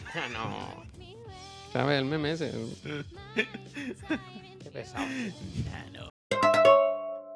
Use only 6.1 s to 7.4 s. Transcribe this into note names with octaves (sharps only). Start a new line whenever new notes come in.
C5
E5
E5
C#5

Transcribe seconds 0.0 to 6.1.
No. ¿Sabes el meme ese? Qué pesado. Nano.